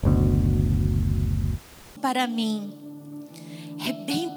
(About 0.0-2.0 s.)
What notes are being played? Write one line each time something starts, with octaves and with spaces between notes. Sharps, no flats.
F#1 D2 B2